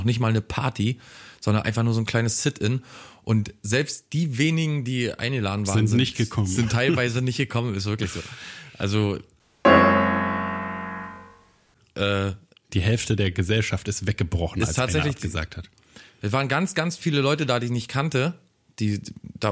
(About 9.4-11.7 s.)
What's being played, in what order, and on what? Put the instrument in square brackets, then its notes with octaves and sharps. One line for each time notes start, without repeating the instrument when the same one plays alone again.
[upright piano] F#1 G#3 C4 E4 C#5